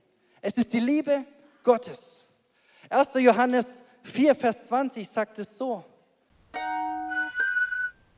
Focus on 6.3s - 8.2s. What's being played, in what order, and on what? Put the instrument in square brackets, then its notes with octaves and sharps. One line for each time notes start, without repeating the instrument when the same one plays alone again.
[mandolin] D#4 F#5
[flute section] F#6
[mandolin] G6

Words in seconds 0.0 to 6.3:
Es ist die Liebe Gottes. 1. Johannes 4, Vers 20 sagt es so.